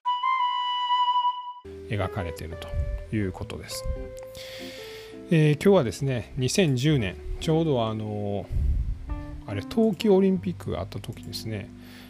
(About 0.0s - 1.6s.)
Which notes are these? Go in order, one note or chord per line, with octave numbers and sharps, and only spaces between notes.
B5
C6
B5